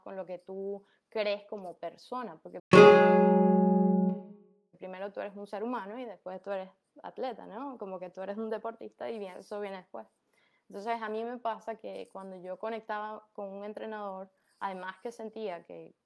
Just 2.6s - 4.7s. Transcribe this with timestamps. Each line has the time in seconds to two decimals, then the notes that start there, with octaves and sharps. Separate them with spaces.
2.73 F#3 G#3 G#4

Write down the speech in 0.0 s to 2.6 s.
con lo que tú crees como persona, porque